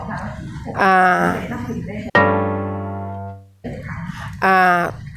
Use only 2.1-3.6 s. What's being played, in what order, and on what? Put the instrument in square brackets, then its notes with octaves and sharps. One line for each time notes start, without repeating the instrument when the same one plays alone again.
[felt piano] G2 [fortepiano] F3 A3 C#4 [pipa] G3 [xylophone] A#6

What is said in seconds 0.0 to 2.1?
À,